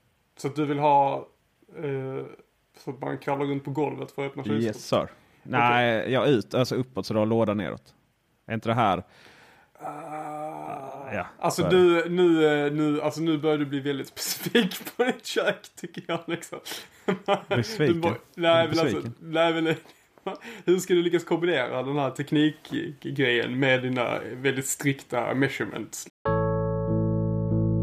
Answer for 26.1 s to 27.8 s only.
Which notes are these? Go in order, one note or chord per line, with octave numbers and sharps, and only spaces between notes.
A1 A2 E3 A4 C#5
A1 A2 E3
A1 A2 E3